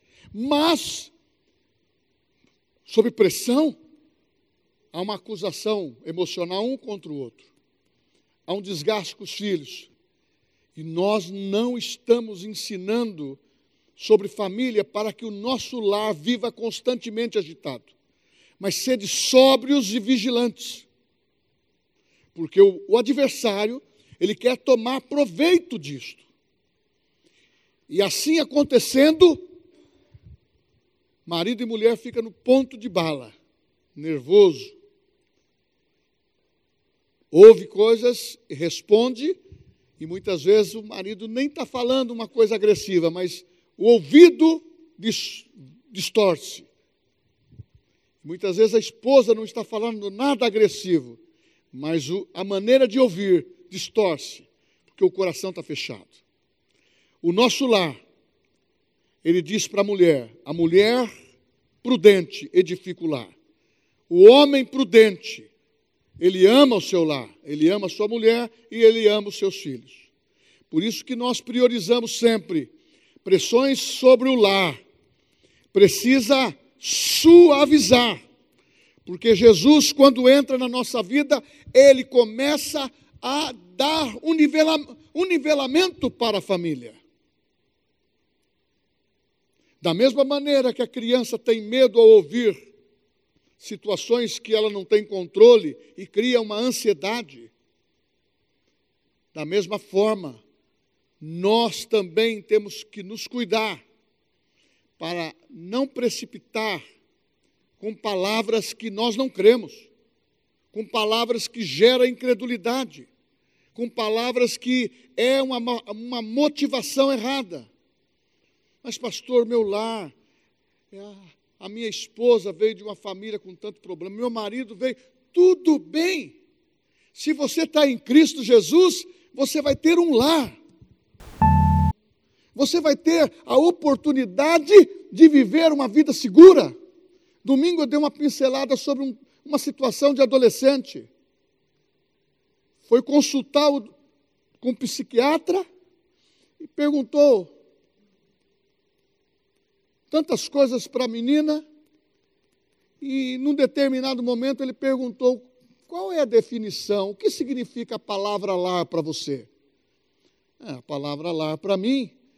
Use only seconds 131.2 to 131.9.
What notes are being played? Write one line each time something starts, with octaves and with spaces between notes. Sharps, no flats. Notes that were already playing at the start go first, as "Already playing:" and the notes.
E2 D3 F#3 A3 A5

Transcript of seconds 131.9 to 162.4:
Você vai ter a oportunidade de viver uma vida segura. Domingo eu dei uma pincelada sobre um, uma situação de adolescente. Foi consultar o, com um psiquiatra e perguntou tantas coisas para a menina. E num determinado momento ele perguntou: qual é a definição? O que significa a palavra lar para você? É, a palavra lar para mim